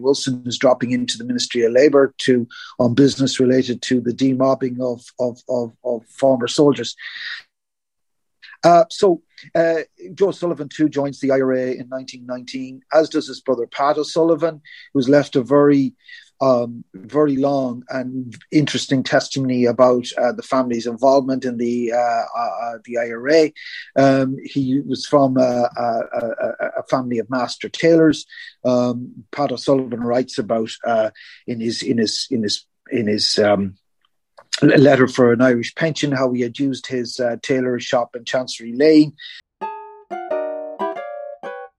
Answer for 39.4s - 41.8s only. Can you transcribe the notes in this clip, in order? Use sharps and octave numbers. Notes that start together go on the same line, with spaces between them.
G#4 A5
F4 F5 F#5
D4 F#4 A#4 D#5
E4 G4 F#5 B5
C#5 D5 F5
B4 C#5 G5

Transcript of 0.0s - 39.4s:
Wilson is dropping into the Ministry of Labour to on business related to the demobbing of of, of, of former soldiers. Uh, so uh, Joe Sullivan too joins the IRA in 1919, as does his brother Pat O'Sullivan, who's left a very, um, very long and interesting testimony about uh, the family's involvement in the uh, uh, the IRA. Um, he was from a, a, a, family of master tailors. Um, Pat O'Sullivan writes about in his in his in his in his um, letter for an Irish pension, how he had used his uh, tailor shop in Chancery Lane